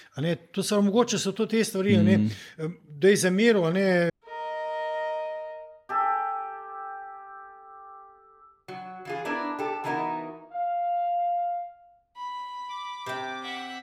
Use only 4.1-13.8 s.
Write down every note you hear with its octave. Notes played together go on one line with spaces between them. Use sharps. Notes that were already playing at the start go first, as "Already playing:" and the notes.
A#4 D#5
G4 A4 G#5
F#3
E3 F4 G#4
B3 D4 E4 A#4
G4 A4
E3 B3 D#4 E4 F#4 A#4
F5
B5
D6
C3 G5
E5 F#5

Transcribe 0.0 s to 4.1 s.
A ne, To so mogoče so to te stvari, a ne, da je zameril, a ne